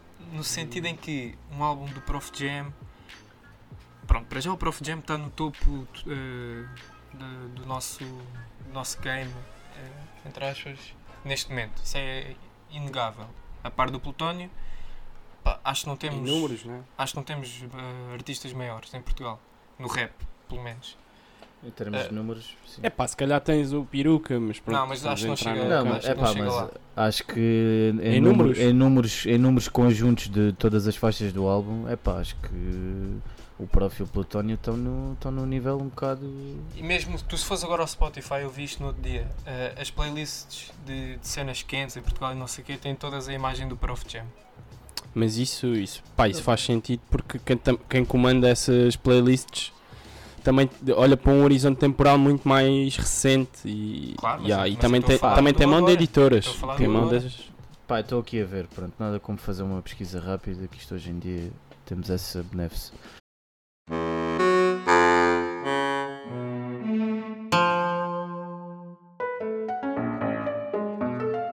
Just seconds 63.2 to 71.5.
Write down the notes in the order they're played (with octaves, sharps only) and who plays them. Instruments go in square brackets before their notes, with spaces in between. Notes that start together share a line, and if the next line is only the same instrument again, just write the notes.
[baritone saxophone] E2
F#3
F2
C#3
[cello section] B2
A3
[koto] F3
[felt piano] B4
A3
F#5
C#4
A#1
A1
D5
G#3
B2
A4
F5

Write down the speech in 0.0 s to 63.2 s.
no sentido em que um álbum do Prof Jam pronto, para já o Prof Jam está no topo eh, da- do nosso, do nosso game eh, entre aspas, neste momento isso é inegável a par do Plutónio pá, acho que não Em temos números, né? acho que não temos eh, artistas maiores em Portugal no rap pelo menos Em termos eh, de números, sim. É pá, se calhar tens o peruca, mas pronto. Não, mas acho que não chega- no Não, mas, acho é que não pá, chega mas lá. acho que em, Em números, números? em números em números conjuntos de todas as faixas do álbum, é pá, acho que o Prof e o Plutónio estão no, estão no nível um bocado. E mesmo tu se fores agora ao Spotify, eu vi isto no outro dia, eh, as playlists de, de cenas quentes em Portugal e não sei o quê, têm todas a imagem do Prof Jam. Mas isso, isso, pá, isso faz sentido porque quem, quem comanda essas playlists também olha para um horizonte temporal muito mais recente e, Claro, mas- yeah, e mas também também tem mão de editoras. Tem mão das. Pá, estou aqui a ver, pronto, nada como fazer uma pesquisa rápida, que isto hoje em dia temos essa benéfice.